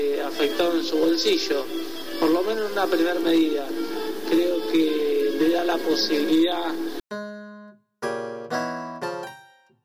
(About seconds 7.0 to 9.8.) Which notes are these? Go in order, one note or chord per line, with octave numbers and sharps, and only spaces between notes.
G#3
A#2 C#3 G4 G#5
E3 B3 C#4 D#4 E4
C#3 F3 A5
G5 A#5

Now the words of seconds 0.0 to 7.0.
afectado en su bolsillo, por lo menos una primera medida. Creo que le da la posibilidad